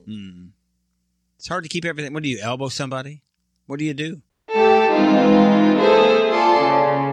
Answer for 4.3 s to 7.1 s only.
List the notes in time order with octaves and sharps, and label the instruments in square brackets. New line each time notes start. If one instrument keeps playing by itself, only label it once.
[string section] A3 G4 A4
E3 G#3 C4 D#4 F4
A#3 G#4 A4 C5 E5
F4 G#4 A4 D5 A5 C6
C#3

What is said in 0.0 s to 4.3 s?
Mm. It's hard to keep everything. What do you elbow somebody? What do you do?